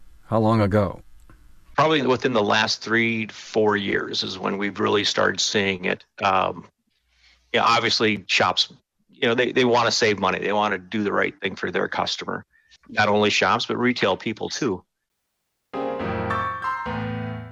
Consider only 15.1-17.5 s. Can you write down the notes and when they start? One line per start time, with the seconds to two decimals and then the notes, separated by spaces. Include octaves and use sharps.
15.73 C#3 G3 A#3 C4 G#4
15.99 F2 A2 D#3 F3 F#3
16.30 C#6 D6 E6 G6 A6
16.62 A#5 C6 E6 G6
16.86 E2 A2 B3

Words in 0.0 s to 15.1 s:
How long ago? Probably within the last three four years is when we've really started seeing it. Um, you know, obviously shops, you know, they, they want to save money. They want to do the right thing for their customer. Not only shops, but retail people too